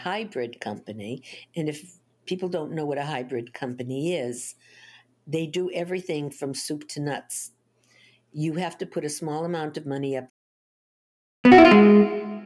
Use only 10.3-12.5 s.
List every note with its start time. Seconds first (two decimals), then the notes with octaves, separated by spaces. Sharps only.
11.45 B3
11.52 F#4
11.58 E4
11.65 F4
11.71 G#3